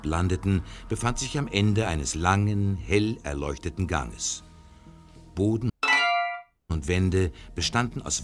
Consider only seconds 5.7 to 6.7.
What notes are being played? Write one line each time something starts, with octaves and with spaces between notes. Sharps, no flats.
F5 B5 D6 E6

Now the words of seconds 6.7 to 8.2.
und Wände bestanden aus